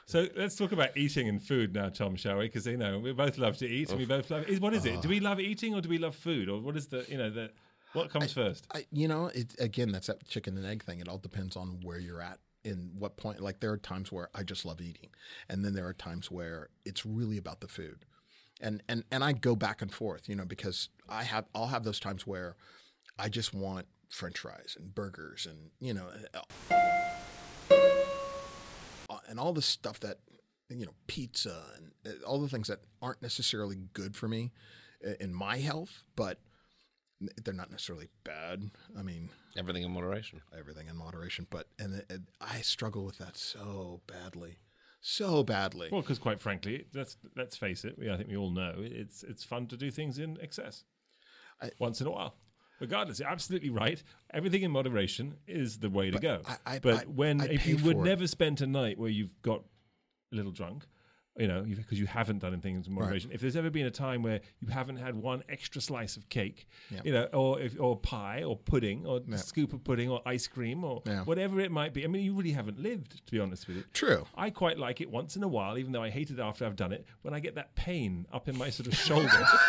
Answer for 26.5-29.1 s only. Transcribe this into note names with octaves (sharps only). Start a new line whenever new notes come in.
F5
C#5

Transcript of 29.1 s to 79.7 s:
and all the stuff that you know pizza and uh, all the things that aren't necessarily good for me uh, in my health, but they're not necessarily bad. I mean, Everything in moderation. everything in moderation, but and, it- it- I struggle with that so badly, so badly. Well, because quite frankly, let's let's face it. We, I think we all know it's it's fun to do things in excess I- once in a while. Regardless, you're absolutely right. Everything in moderation is the way to go. I- I- but when if you would never spend a night where you've got a little drunk, you know, because you haven't done things in moderation. If there's ever been a time where you haven't had one extra slice of cake, you know, or if, or pie or pudding or scoop of pudding or ice cream or Yeah. whatever it might be. I mean, you really haven't lived, to be honest with you. True. I quite like it once in a while, even though I hate it after I've done it, when I get that pain up in my sort of shoulder.